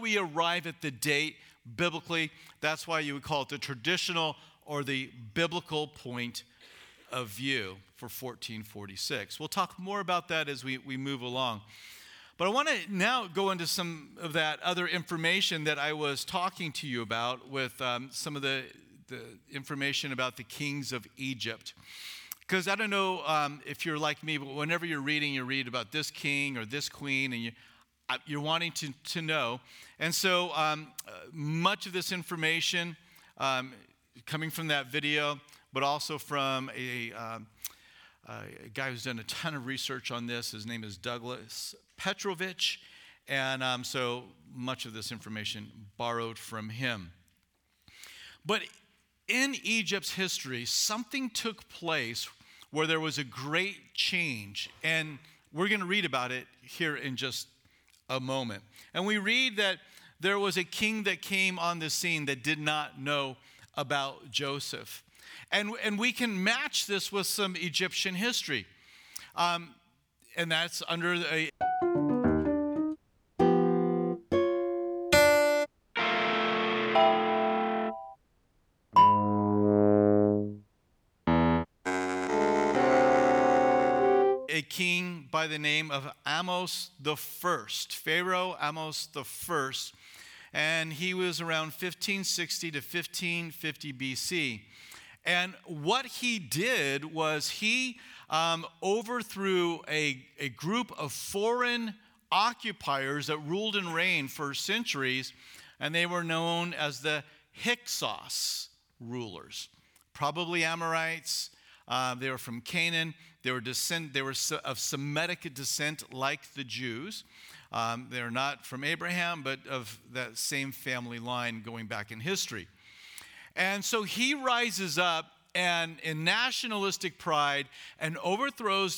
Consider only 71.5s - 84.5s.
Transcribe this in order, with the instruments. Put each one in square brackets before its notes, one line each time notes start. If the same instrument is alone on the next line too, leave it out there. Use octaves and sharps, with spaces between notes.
[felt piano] F#5
F4
D3
B3
D#2
D4
D#4
[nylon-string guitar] F3 B3 G4
F4 C#5
[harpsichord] D4
[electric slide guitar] A3 F4 A#4
[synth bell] E5 G5 B5
[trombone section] G#2 [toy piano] B5
[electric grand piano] E2
[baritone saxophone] F#2
[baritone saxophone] D2 [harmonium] G#3 A4
[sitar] C3 [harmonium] C4 C#5 F#5
[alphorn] G4